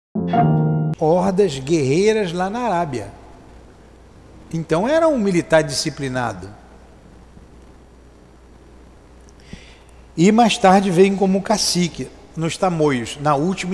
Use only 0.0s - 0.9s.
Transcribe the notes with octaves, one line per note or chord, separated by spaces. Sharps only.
F2
D#3 A#3 F5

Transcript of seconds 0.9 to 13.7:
hordas guerreiras lá na Arábia. Então era um militar disciplinado. E mais tarde veio como cacique nos Tamoios. Na última